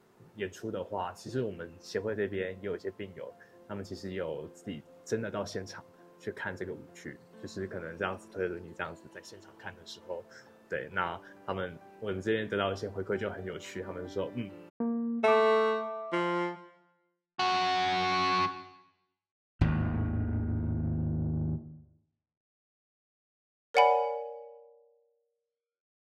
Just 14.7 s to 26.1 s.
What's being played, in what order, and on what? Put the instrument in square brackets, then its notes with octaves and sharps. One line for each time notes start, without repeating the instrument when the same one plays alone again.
[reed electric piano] A#3
[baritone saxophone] A3 [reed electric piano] E5 D6
[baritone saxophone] F3
[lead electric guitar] F#2 F#4
[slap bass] G#1 D#2 A2
[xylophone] A#4 C#5 D5 F#5 G#5 B5